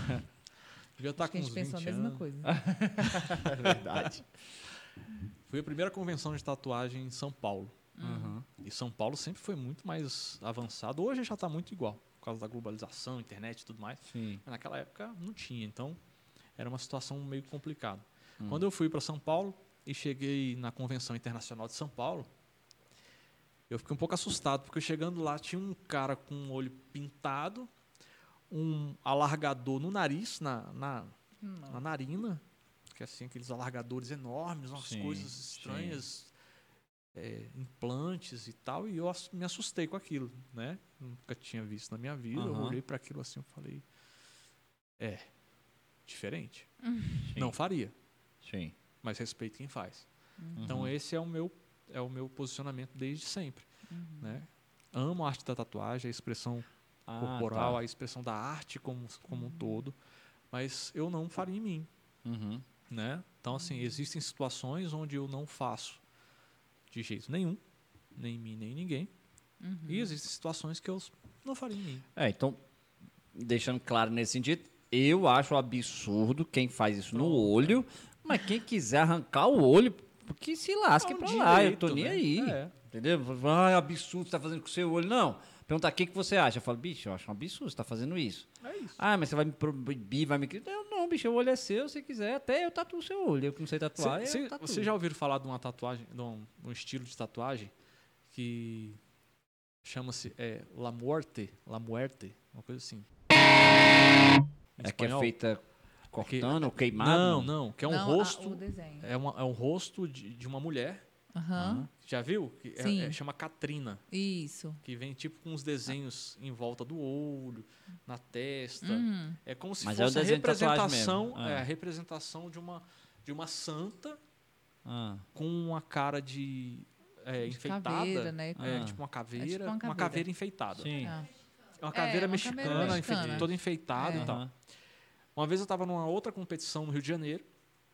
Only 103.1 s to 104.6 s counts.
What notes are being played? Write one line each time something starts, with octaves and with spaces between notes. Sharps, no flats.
C#3 D#4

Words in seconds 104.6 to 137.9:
Em É que é espanhol. feita cortando ou queimado? Não, não, que é um Não, a- rosto, o desenho. é, uma- é um rosto de, de uma mulher. Aham. Já viu? Que é- Sim. é- chama Catrina, Isso. que vem tipo com uns desenhos em volta do olho, na testa. Uhum. É como se Mas é fosse a de tatuagem representação. Ah. é a representação de uma de uma santa Ah, com uma cara de é, De enfeitada. caveira, né? É, Ah. tipo uma caveira, É tipo uma uma, caveira. caveira. enfeitada. sim. Ah. É uma caveira É, uma mexicana, caveira enfe- mexicana. toda enfeitada É. e tal. Uma vez eu estava numa outra competição no Rio de Janeiro